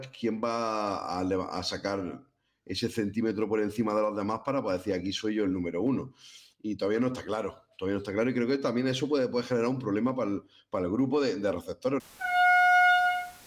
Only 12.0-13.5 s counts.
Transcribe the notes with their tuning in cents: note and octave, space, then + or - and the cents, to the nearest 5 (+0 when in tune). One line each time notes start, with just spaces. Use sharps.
F#5 -45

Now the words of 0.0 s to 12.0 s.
quién va a, sacar ese centímetro por encima de los demás para poder decir aquí soy yo el número uno. Y todavía no está claro, todavía no está claro y creo que también eso puede, generar un problema para el, grupo de, receptores